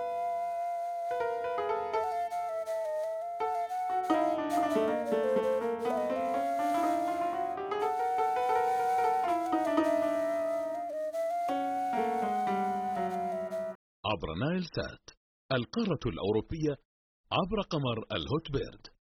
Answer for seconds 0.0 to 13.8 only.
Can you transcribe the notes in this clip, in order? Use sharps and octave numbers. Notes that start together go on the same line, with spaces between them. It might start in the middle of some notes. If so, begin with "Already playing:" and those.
Already playing: B4 F5
B4
A#4
B4
G#4
A4
A4 E5
F#5
F5
F5
E5
E5
D#5
E5
F5
A4 F#5
F5
F#5
F#4
F#5
D#4
E4 F5
D4
F5
D#4
D4
E5
A3
A#3 D#5
D5
A3
C5
A3
C5
A#3 A#4
A#4
B3
E5
D#5
C4
F5
C#4
D4
E4
D#4
F4
F4
F#4
G4
G#4
A4 F#5
A#4
A4
B4
A4
A#4
A#4
A#4
A4
F4
E4 F5
F#5
D#4
D4 E5
D#4
E5
D4
F5
D5
D#5
E5
F5
C#4 F#5
A#3
A3
G#3
G3
F#3 F5
F#5
F5
E5
E5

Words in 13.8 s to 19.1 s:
عبر نايل سات. القارة الأوروبية عبر قمر الهوت بيرد